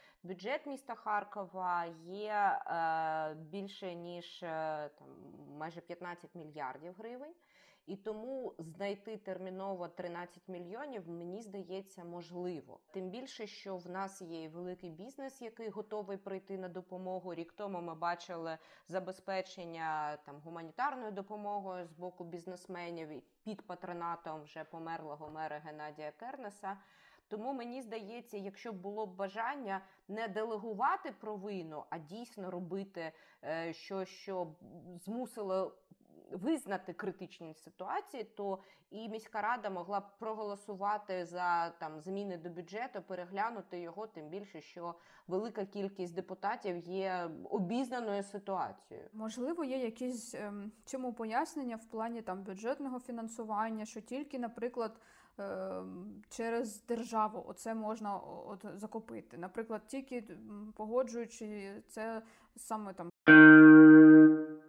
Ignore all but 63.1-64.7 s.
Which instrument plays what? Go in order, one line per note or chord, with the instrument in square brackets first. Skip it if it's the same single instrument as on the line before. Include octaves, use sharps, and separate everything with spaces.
[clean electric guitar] D#3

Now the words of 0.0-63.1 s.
Бюджет міста Харкова є е, більше ніж е, там майже 15 мільярдів гривень. І тому знайти терміново 13 мільйонів мені здається можливо. Тим більше, що в нас є великий бізнес, який готовий прийти на допомогу. Рік тому ми бачили забезпечення там гуманітарною допомогою з боку бізнесменів під патронатом вже померлого мера Геннадія Кернеса. Тому мені здається, якщо було б бажання не делегувати провину, а дійсно робити е, щось, що змусило визнати критичні ситуації, то і міська рада могла б проголосувати за там зміни до бюджету, переглянути його, тим більше, що велика кількість депутатів є обізнаною ситуацією. Можливо, є якісь ем, цьому пояснення в плані там бюджетного фінансування, що тільки, наприклад, ем, через державу оце можна от закупити. Наприклад, тільки погоджуючи це саме там